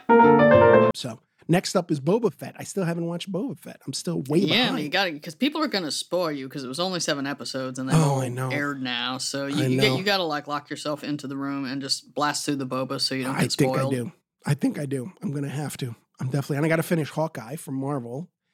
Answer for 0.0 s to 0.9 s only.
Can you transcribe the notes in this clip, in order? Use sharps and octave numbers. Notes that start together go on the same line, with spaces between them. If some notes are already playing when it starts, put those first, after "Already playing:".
A#3 A#4
A#4
D3 A4
A#3 D5
A#2 C5
A#4
A3 C5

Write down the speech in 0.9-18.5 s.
So next up is Boba Fett. I still haven't watched Boba Fett. I'm still way Yeah, behind. Yeah, you got to because people are going to spoil you because it was only seven episodes and they Oh, all I know. aired now. So you, you, get, you got to like lock yourself into the room and just blast through the boba so you don't I get think spoiled. I do. I think I do. I'm going to have to. I'm definitely, and I got to finish Hawkeye from Marvel.